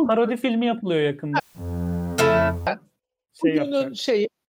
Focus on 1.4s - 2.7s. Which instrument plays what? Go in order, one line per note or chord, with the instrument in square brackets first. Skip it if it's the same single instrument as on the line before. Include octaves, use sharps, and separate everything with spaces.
[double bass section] F2
[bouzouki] C#3 A3 E4